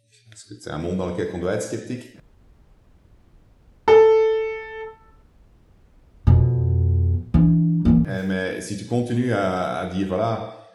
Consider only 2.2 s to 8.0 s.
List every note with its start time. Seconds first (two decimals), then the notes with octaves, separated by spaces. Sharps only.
3.88 A4
6.27 F2 B2
7.34 E3 D4
7.85 E3 A#3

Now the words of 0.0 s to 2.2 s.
parce que c'est un monde dans lequel on doit être sceptique.